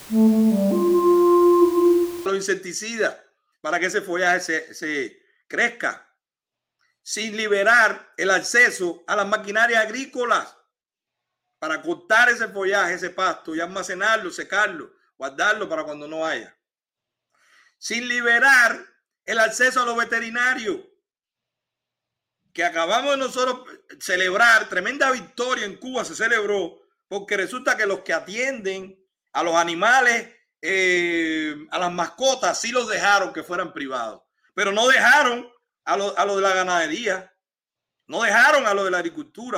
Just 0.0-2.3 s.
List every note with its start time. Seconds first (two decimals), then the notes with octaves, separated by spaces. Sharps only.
0.11 A3
0.31 A3
0.51 G3
0.71 F4
0.92 F4
1.62 E4
1.73 F4